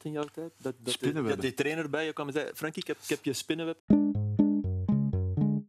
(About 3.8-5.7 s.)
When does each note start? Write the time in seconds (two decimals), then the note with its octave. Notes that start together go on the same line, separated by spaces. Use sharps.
3.90 G#3 D4
4.15 G#2
4.39 G#3 D4
4.64 F#2
4.88 C#3 G#3
5.13 F#2
5.37 D3 G#3